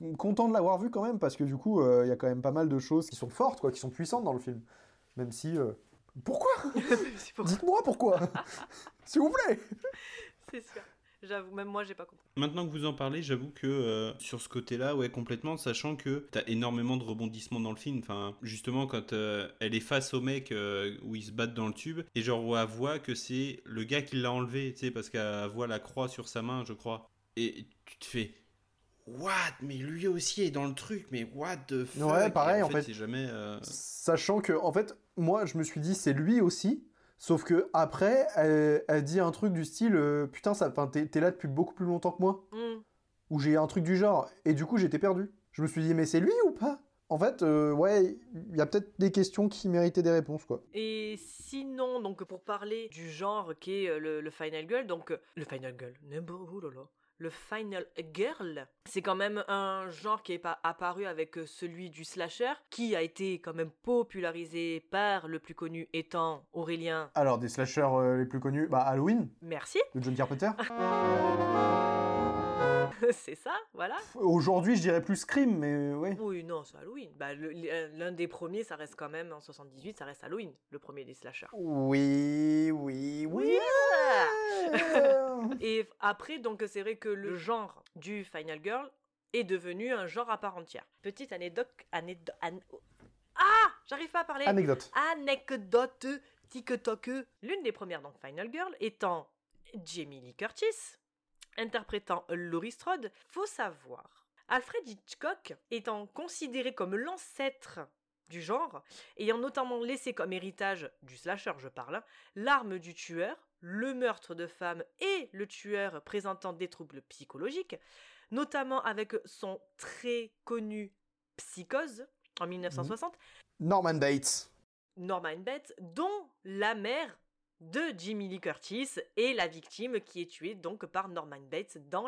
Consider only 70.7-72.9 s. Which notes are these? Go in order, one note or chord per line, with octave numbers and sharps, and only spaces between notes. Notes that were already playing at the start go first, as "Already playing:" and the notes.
Already playing: A#3
F#3 F#4
G#4
G#2 F#4
D#4
G#2 F4
F4
A#3
G#4
F#3
G#2
D#2
F3
C#3 B4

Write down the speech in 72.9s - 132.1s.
c'est ça, voilà. Aujourd'hui, je dirais plus Scream, mais ouais. Oui, non, c'est Halloween. Bah, l'un des premiers, ça reste quand même en 78, ça reste Halloween, le premier des slashers. Oui, oui, oui. Et après, donc, c'est vrai que le genre du Final Girl est devenu un genre à part entière. Petite anecdote. anédo- an- Ah J'arrive pas à parler. Anecdote. Anecdote TikTok. L'une des premières, donc, Final Girl, étant Jamie Lee Curtis, interprétant Laurie Strode. Faut savoir, Alfred Hitchcock étant considéré comme l'ancêtre du genre, ayant notamment laissé comme héritage du slasher, je parle, l'arme du tueur, le meurtre de femmes et le tueur présentant des troubles psychologiques, notamment avec son très connu Psychose en 1960, Norman Bates. Norman Bates, dont la mère de Jimmy Lee Curtis est la victime qui est tuée donc par Norman Bates dans